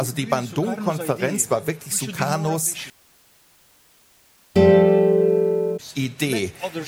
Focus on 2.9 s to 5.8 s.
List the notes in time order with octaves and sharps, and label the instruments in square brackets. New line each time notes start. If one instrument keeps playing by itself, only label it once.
[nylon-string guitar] F3 G3 A3 G4 A4 D5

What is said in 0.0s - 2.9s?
Also die Bandung-Konferenz war wirklich Sukarnos